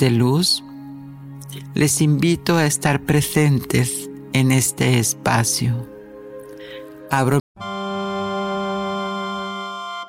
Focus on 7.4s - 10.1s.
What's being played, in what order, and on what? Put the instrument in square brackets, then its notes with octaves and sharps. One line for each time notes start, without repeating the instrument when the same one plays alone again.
[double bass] G3 [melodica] F5 C6 D6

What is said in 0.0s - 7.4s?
de luz, les invito a estar presentes en este espacio, abro